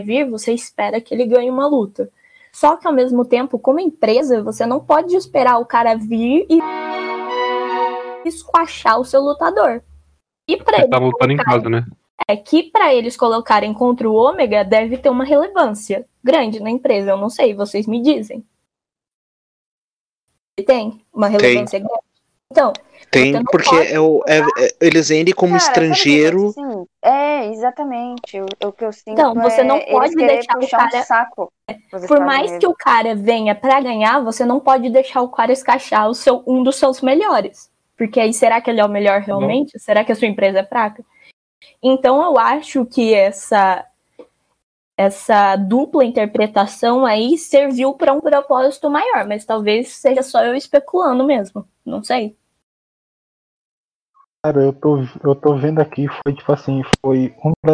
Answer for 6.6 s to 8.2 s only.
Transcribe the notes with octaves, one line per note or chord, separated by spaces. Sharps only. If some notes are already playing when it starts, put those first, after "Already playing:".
Already playing: A#3 D#4 F#4
C#6
B3 F#4 B5
A#5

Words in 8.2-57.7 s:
esquachar o seu lutador. E para Ele tava lutando em casa, né? É que para eles colocarem contra o Ômega deve ter uma relevância grande na empresa. Eu não sei, vocês me dizem. Tem uma relevância grande. Então, Tem, não porque é o, é- é- eles vendem como Cara, que estrangeiro. É, exatamente. O, o que eu sinto Então, você é não pode deixar o cara- um saco. por mais Unidos. que o cara venha para ganhar, você não pode deixar o cara escachar o seu, um dos seus melhores. Porque aí, será que ele é o melhor realmente? Será que a sua empresa é fraca? Então, eu acho que essa essa dupla interpretação aí serviu para um propósito maior, mas talvez seja só eu especulando mesmo. Não sei. Cara, eu tô, eu tô vendo aqui, foi tipo assim, foi um